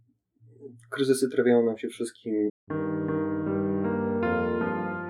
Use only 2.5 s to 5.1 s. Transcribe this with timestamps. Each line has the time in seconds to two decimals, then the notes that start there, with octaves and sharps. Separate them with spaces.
2.70 G2 D#3
3.08 D#3
3.46 G2 G3
3.84 A#3
4.22 F2 F4
4.61 G2 F3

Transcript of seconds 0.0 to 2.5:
Kryzysy trafiają nam się wszystkim,